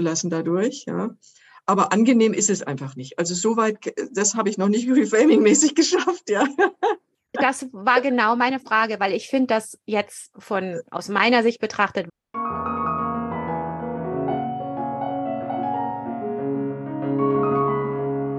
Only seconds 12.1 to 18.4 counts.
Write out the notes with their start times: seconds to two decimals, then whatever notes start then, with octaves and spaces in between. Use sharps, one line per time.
12.34 A#3 C#6
12.45 E2 D#6
12.55 C#6
12.66 A#3 D#6
12.77 C#6
12.83 E3 D#6
12.98 A#3 C#6
13.14 A#3
13.31 E2 B5
13.47 E3 G#5
13.64 E3
13.79 A#3 B4
13.95 E3
14.04 F#4
14.11 C#3 E5
14.28 A#2 F#5
14.44 A#2
14.60 C#4
14.77 A#2 G#5
14.93 C#4
15.01 F#5
15.09 C#4
15.25 A#2 E5
15.40 A#2
15.49 F#5
15.57 A#2
15.63 G#5
15.73 A#3 A#5
15.89 A#3
16.06 A#2
16.21 G#3
16.38 C#3
16.55 G#3
16.70 C#3
16.86 D#4
17.02 C#3
17.19 G#3 C#6
17.30 C#2 C#6
17.43 D#6
17.51 C#2 C#6
17.68 G#3 B5
17.84 G#3
17.99 C#3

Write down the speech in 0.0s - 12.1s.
lassen dadurch. Ja, aber angenehm ist es einfach nicht. Also soweit, das habe ich noch nicht reframing-mäßig geschafft. Ja. das war genau meine Frage, weil ich finde das jetzt von aus meiner Sicht betrachtet